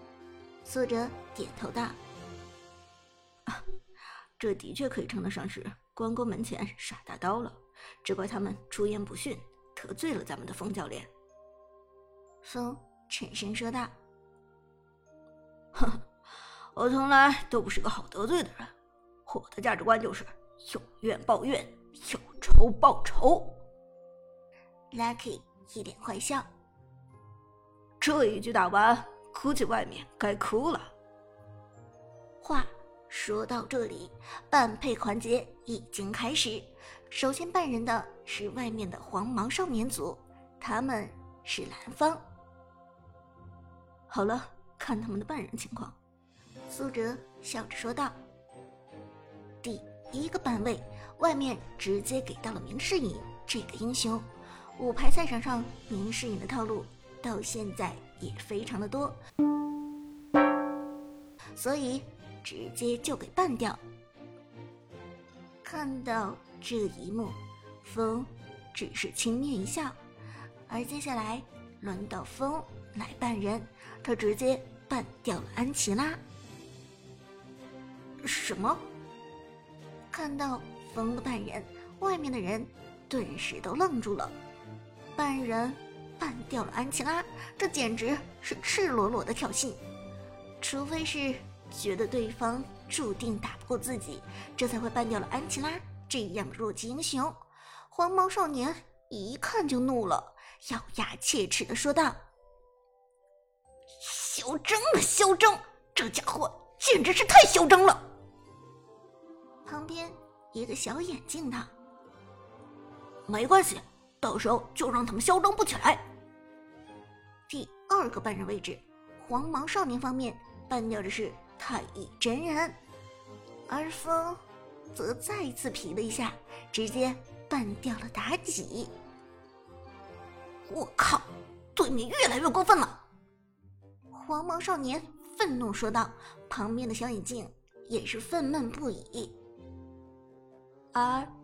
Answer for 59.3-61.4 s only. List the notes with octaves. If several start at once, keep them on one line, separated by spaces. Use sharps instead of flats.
D4
D4 C5 C#5 E5 G5 A#5